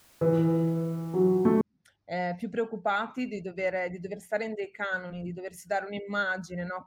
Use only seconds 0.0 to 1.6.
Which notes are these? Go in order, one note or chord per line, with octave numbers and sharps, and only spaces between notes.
E3
F#3
A3